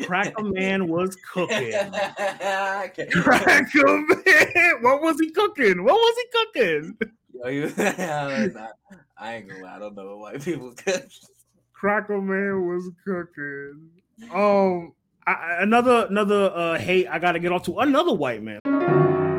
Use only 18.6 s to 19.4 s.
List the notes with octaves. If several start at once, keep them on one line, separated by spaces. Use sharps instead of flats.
C#4
D#4
F4
F#2 D#3 F#4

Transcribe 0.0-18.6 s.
Cracker Man was cooking. Cracker Man. What was he cooking? What was he cooking? Yo, he was- I ain't gonna lie. I don't know what white people cook. Cracker Man was cooking. Um, I, I- another another uh, hate I got to get off to another white man.